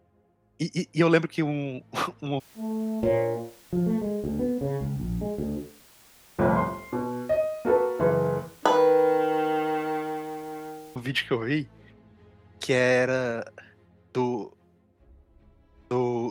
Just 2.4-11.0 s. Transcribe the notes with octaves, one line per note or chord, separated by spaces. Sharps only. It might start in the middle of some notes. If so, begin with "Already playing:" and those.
A3
A#2 D4 C5 C#5
F3
A3
G#3
D2
B3
C#3
C#2
A#1
G#3
D2
G1 C2 F2 A2
C6
B2
D#5
A#3 F#4 A4 B4
F#1 E3
D#3 B4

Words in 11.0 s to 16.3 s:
vídeo que eu vi que era do, do